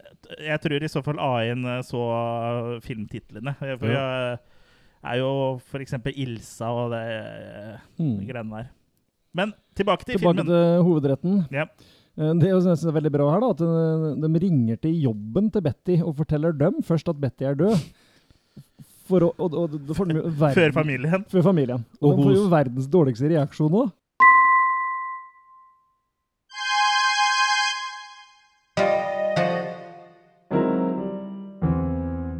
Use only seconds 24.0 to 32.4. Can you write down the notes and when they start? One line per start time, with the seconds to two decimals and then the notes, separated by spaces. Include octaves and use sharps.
24.20 C6 B6
26.49 G#5 C6 G6
28.77 G3 F4 D#5
29.36 F3 F#4 A5
30.51 D#3 F#3 G#3 C4 E4 A#4
30.98 G3
31.62 E2 E3 C4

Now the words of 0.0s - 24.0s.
Jeg tror i så fall AI-en eh, så filmtitlene. For Ja. jeg er jo f.eks. Ilsa og det Mm. greiene der. Men tilbake til Tilbake filmen. til hovedretten. Ja. Eh, Det er jo er veldig bra her, da, at eh, de ringer til jobben til Betty og forteller dem først at Betty er død. For å, og, og, verden- Før familien. Før familien. Og, Og de får jo verdens dårligste reaksjon òg.